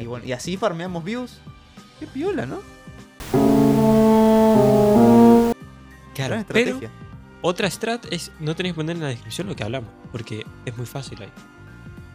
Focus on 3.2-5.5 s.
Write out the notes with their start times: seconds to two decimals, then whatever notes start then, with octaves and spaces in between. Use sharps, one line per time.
3.33 C#3 A3
3.74 A3
4.55 C3 G#3
4.95 A#2 A#3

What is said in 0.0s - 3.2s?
bueno, y así farmeamos views. Qué piola, ¿no?